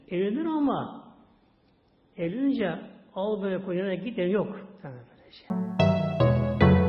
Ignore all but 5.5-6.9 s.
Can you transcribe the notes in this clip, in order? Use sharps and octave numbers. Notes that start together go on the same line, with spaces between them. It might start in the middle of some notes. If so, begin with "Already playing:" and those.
Already playing: A2 F#3 A3
G2 D#3 F#3 E5
E2 B2 G#3 C#5
F2 C#3 F#3 A3 B4